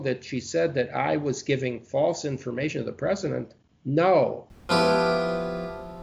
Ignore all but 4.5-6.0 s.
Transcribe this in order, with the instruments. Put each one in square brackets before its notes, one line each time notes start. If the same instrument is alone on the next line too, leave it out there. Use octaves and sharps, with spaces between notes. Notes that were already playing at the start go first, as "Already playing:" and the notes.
[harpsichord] F3 B3 E4 G4